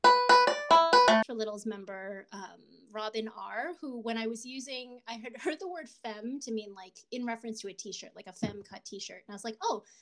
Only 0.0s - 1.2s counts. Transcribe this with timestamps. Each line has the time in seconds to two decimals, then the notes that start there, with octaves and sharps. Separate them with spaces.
0.04 B4
0.29 B4
0.47 D5
0.71 E4
0.93 B4
1.08 A3